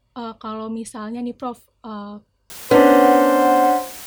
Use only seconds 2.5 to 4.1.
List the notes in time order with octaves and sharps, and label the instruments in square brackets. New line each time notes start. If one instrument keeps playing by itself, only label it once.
[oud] B3 [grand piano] C#4 D4 [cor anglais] C5 [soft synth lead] F#5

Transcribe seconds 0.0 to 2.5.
uh, kalau misalnya nih Prof uh,